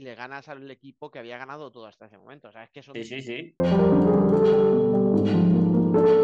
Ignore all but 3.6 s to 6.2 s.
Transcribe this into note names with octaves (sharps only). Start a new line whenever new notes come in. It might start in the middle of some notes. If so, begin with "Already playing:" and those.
Already playing: F2 C5
G3
A#4
D3
G#4
G3
G3 A4
G3
B2
G3
G#2
F3
A#3
A#3
D4 A4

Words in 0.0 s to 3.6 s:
le ganas al equipo que había ganado todo hasta ese momento. O sea, es que son, Sí, sí, sí.